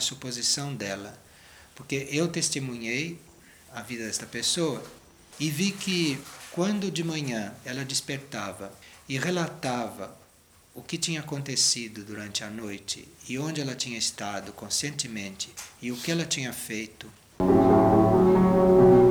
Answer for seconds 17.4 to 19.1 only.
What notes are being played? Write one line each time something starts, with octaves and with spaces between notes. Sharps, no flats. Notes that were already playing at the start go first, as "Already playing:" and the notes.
Already playing: F#2
A2 G4
A2
A2
F#3
F#3
F#3
B2 G4